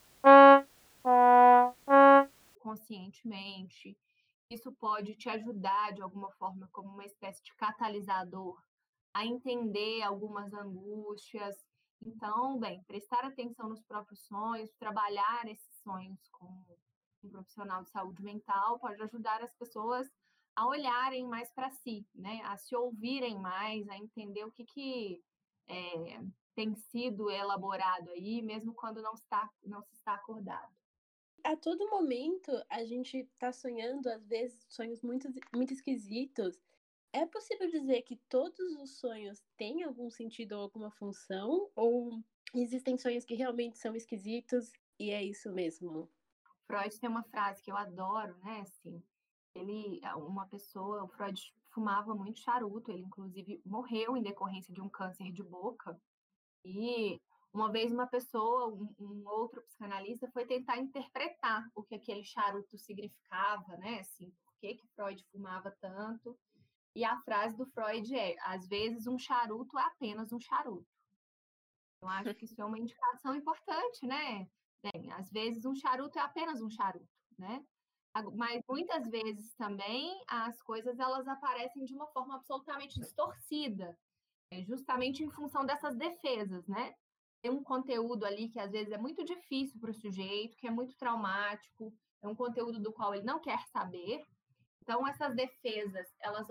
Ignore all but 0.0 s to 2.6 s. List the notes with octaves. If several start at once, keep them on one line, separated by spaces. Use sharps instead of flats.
C#4
B3
C#4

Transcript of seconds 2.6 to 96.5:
conscientemente. Isso pode te ajudar de alguma forma como uma espécie de catalisador a entender algumas angústias. Então, bem, prestar atenção nos próprios sonhos, trabalhar esses sonhos com um profissional de saúde mental pode ajudar as pessoas a olharem mais para si, né? A se ouvirem mais, a entender o que, que é, tem sido elaborado aí, mesmo quando não está não se está acordado. A todo momento a gente está sonhando, às vezes, sonhos muito, muito esquisitos. É possível dizer que todos os sonhos têm algum sentido ou alguma função? Ou existem sonhos que realmente são esquisitos e é isso mesmo? Freud tem uma frase que eu adoro, né? Assim, ele, uma pessoa, o Freud fumava muito charuto, ele inclusive morreu em decorrência de um câncer de boca. E uma vez uma pessoa, um, um outro psicanalista, foi tentar interpretar o que aquele charuto significava, né? Assim, por que, que Freud fumava tanto? E a frase do Freud é: às vezes um charuto é apenas um charuto. Eu acho que isso é uma indicação importante, né? Bem, às vezes um charuto é apenas um charuto, né? Mas muitas vezes também as coisas elas aparecem de uma forma absolutamente distorcida, é justamente em função dessas defesas, né? tem um conteúdo ali que às vezes é muito difícil para o sujeito, que é muito traumático, é um conteúdo do qual ele não quer saber. Então, essas defesas, elas